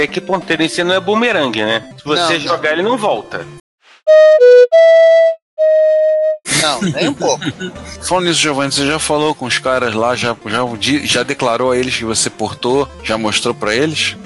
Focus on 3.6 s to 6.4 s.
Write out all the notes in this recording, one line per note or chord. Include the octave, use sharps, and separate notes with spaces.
D#5
B4
E5
D#5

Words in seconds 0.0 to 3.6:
é que ponteiro em si não é bumerangue, né? Se você Não, jogar, ele não volta.